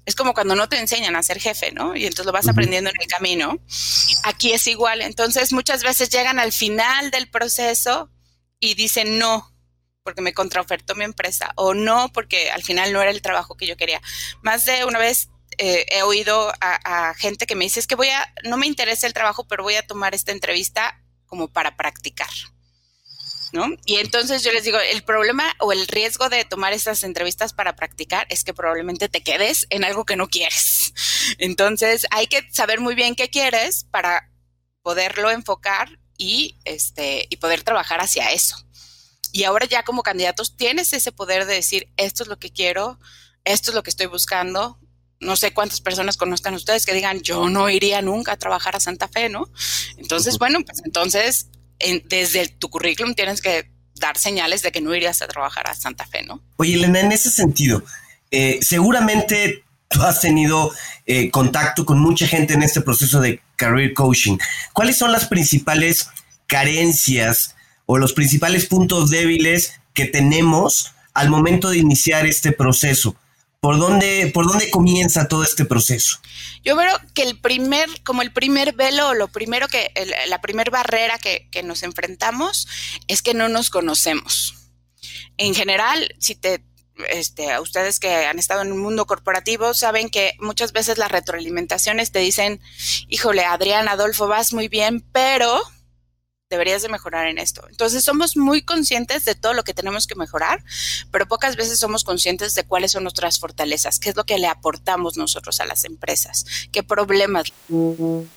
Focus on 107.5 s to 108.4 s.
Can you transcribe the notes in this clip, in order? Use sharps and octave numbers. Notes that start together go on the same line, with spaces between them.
E3
E3